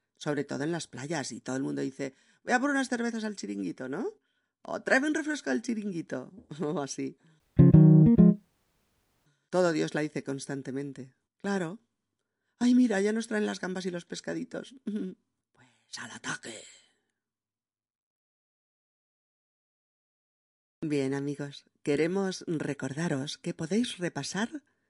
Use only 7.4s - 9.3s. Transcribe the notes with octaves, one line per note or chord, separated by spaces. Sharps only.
C#3 F3
D#3 F#3
A#3
F3 G#3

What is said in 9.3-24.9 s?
Todo Dios la dice constantemente. Claro. Ay, mira, ya nos traen las gambas y los pescaditos. Pues al ataque. Bien, amigos, queremos recordaros que podéis repasar